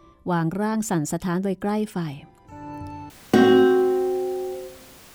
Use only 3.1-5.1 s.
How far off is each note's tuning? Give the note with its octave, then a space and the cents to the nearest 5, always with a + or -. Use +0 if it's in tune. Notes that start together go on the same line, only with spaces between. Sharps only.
C4 +0 F#4 +0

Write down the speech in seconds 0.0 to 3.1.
วางร่างสั่นสะท้านไว้ใกล้ไฟ